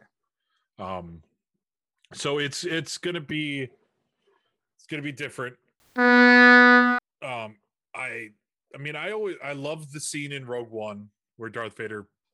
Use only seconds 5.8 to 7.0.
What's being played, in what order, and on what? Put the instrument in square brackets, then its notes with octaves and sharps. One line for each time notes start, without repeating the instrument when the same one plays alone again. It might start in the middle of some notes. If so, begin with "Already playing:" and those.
[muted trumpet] B3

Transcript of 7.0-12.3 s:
Um, I I mean, I always I love the scene in Rogue One where Darth Vader